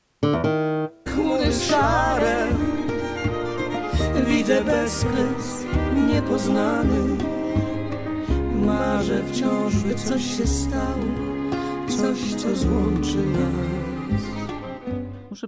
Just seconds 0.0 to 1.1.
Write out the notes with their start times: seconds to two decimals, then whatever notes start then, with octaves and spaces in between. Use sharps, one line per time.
0.23 D3
0.33 E2
0.44 D#3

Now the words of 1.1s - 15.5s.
chmury szare Widzę bezkres niepoznany Marzę wciąż, by coś się stało Coś, co złączy nas Muszę